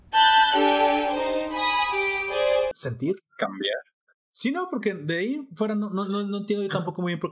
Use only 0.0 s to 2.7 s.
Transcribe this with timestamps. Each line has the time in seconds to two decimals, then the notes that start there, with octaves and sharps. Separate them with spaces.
0.13 A5 B5 F#6 G6
0.55 D4 G4 A4 G5 G#5
1.11 D#4 C5
1.53 G#5 B5 D#6
1.90 G4 D7
2.29 G#4 C5 D5